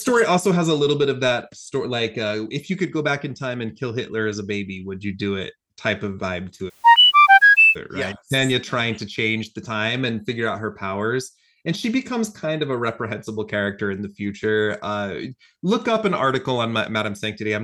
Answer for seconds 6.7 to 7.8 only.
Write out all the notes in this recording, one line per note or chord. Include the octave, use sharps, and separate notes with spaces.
A#5
F#7
D6
G5
G#6
E7